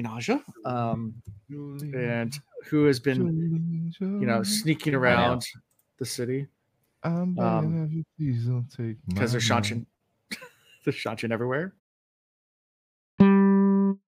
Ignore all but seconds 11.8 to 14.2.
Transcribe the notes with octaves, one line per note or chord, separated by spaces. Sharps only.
G3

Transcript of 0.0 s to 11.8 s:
Ajah, um, and who has been you know sneaking around the city I'm um, of you, please don't take because there's my Seanchan, there's Seanchan everywhere,